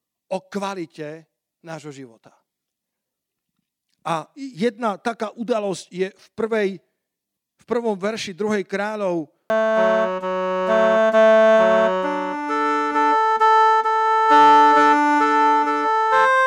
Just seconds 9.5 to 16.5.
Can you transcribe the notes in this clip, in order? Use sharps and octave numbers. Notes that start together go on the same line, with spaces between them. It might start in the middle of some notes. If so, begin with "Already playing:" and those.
Already playing: A3
F#3
F#3
A3
A3
F#3
D4
A4
A4
A4
A4
D4
D4
A4
A4
C5